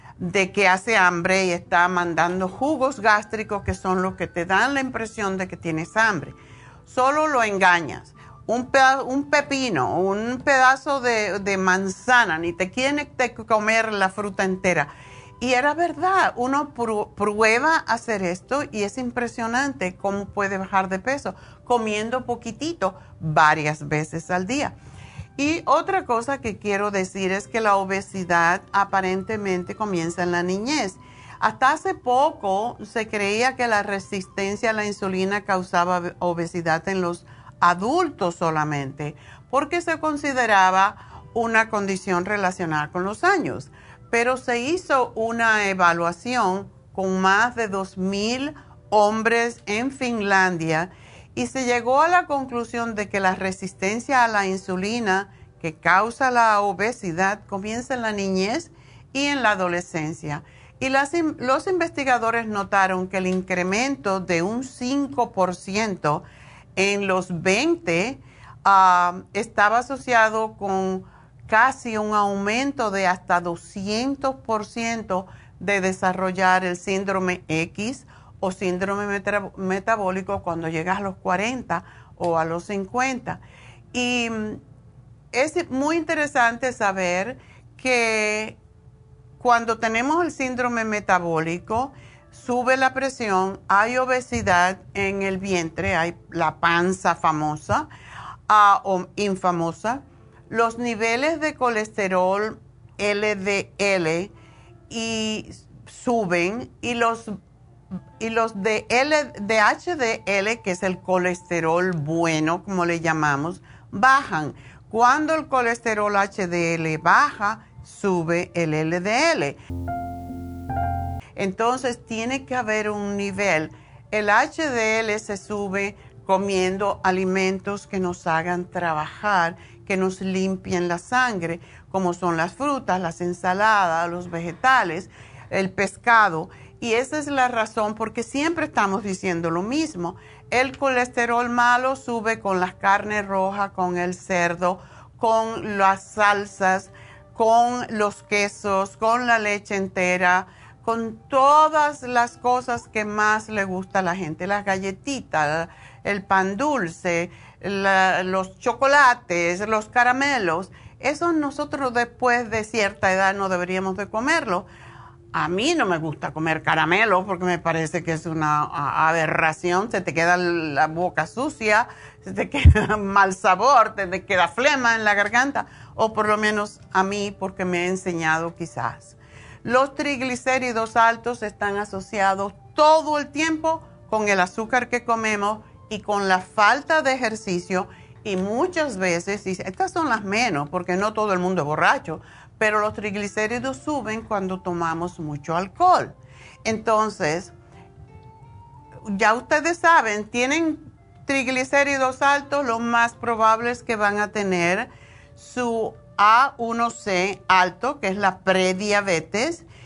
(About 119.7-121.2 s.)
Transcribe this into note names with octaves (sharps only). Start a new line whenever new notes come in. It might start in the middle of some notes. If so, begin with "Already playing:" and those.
Already playing: F1 F2 F3
F1 F5
F2 F3
F1 G5
F5
G5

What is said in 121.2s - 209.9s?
Entonces tiene que haber un nivel. El HDL se sube comiendo alimentos que nos hagan trabajar, que nos limpien la sangre, como son las frutas, las ensaladas, los vegetales, el pescado. Y esa es la razón porque siempre estamos diciendo lo mismo. El colesterol malo sube con las carnes rojas, con el cerdo, con las salsas, con los quesos, con la leche entera, con todas las cosas que más le gusta a la gente, las galletitas, el pan dulce, los chocolates, los caramelos, eso nosotros después de cierta edad no deberíamos de comerlo. A mí no me gusta comer caramelo porque me parece que es una aberración, se te queda la boca sucia, se te queda mal sabor, te, te queda flema en la garganta, o por lo menos a mí porque me he enseñado quizás. Los triglicéridos altos están asociados todo el tiempo con el azúcar que comemos y con la falta de ejercicio y muchas veces, estas son las menos porque no todo el mundo es borracho, pero los triglicéridos suben cuando tomamos mucho alcohol. Entonces, ya ustedes saben, tienen triglicéridos altos, lo más probable es que van a tener su A1C alto, que es la prediabetes,